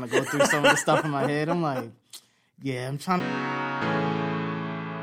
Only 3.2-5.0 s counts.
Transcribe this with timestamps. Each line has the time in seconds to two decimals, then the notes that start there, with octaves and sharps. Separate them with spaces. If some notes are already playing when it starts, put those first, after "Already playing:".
Already playing: C#3 F#3 B3 D#4 F#4
3.81 A2 E3 A3 C#4 G#4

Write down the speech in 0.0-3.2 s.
to go through some of the stuff in my head, I'm like, yeah, I'm trying